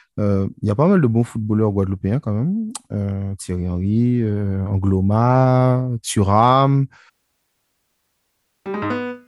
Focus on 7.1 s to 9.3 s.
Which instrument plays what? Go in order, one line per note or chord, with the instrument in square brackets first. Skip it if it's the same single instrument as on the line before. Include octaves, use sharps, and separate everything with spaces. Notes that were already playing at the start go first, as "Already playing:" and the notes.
[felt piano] G3
G#3
G#2
B3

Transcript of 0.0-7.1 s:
Il y a pas mal de bons footballeurs guadeloupéens quand même. Thierry Henry, Angloma, Thuram,